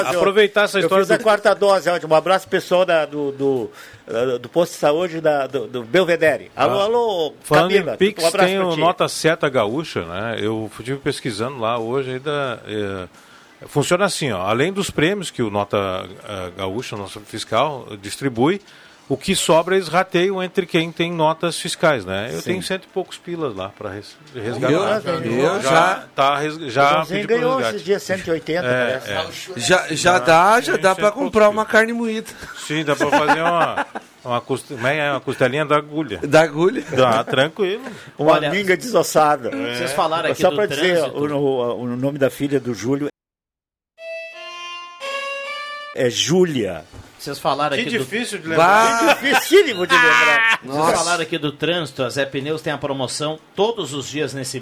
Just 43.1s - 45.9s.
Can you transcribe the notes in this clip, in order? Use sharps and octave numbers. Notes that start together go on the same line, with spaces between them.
E5
F4
C#5
D5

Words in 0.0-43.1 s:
pix. Aproveitar essa Eu história fiz a quarta dose. ó. Um abraço pessoal da, do, do, do posto de saúde da, do, do Belvedere. Alô, Ah. alô, Falando Camila. em Pix, um abraço tem pra o ti. Nota Seta Gaúcha, né? Eu estive pesquisando lá hoje ainda. é, funciona assim, ó. Além dos prêmios que o Nota eh, Gaúcha, nosso fiscal, distribui, o que sobra eles rateiam entre quem tem notas fiscais, né? Eu tenho cento e poucos pilas lá para resgatar. Eu- eu já- tá, res- já pedi ganhou esses dias 180, É, parece. é. Já, já dá, já sim, dá sim, é comprar uma carne moída Sim, dá para fazer uma, uma, coste- como é é? uma costelinha da agulha. da agulha. Dá, tranquilo. Uma Olha, minga desossada. Vocês falaram aqui Só do para dizer, o, o- o nome da filha do Júlio